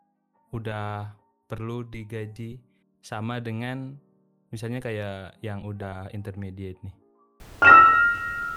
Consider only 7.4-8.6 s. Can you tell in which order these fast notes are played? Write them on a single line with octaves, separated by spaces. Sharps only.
F6 E7 A#6 E6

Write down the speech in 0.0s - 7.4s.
udah perlu digaji sama dengan misalnya kayak yang udah intermediate nih.